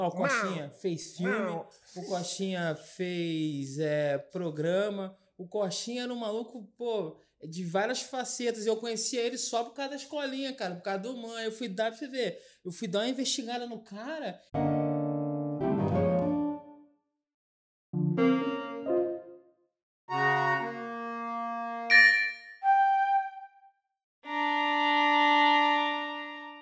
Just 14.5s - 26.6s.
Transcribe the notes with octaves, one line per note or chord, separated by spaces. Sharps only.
D3 A#3 C#4 A#4 D#5 F#5
D3 G3 A3 C4 E4 G4
G2 A#2 D#3 G3
F3 G#3 A#3 C#4 C5 C#5
D4
D3 F3
A#3 C4
C#4
F4 C5 D#5
C#3 F#4 A#5
A#3
A6 A#6 D7
G5
D4 A#5